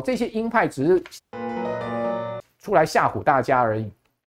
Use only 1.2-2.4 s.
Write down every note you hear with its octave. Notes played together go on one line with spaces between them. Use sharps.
A#2 B4
B4
F#3
D#5
A#2 D5
F#3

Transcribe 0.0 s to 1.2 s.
这些鹰派只是